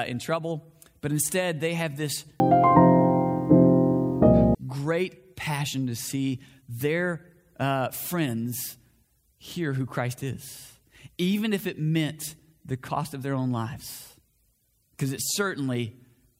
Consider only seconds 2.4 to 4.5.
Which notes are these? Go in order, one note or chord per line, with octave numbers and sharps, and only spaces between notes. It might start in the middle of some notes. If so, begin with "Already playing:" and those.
Already playing: C3 F3 C4 D#4 G5
F5
C6
C3 F3 C4 D#4 A#5
C3 F3 C4 D#4
C2 A#2 F3 D#5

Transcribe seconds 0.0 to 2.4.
in trouble. But instead, they have this